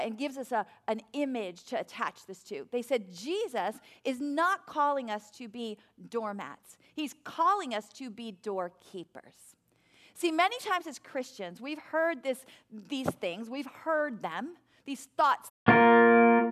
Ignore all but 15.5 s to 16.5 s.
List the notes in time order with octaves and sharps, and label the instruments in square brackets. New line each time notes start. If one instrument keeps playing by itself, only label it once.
[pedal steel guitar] A#3 F4 A#4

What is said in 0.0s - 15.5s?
and gives us a, an image to attach this to. They said, Jesus is not calling us to be doormats, he's calling us to be doorkeepers. See, many times as Christians, we've heard this, these things, we've heard them, these thoughts